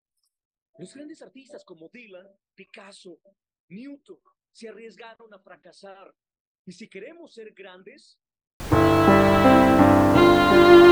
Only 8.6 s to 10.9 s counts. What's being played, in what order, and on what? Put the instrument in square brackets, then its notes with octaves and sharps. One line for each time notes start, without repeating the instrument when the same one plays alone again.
[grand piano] G1 [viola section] E4
[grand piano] G3
C4
G2
[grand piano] G1 [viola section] F4
[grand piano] G3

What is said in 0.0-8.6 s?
Los grandes artistas como Dylan, Picasso, Newton se arriesgaron a fracasar. Y si queremos ser grandes,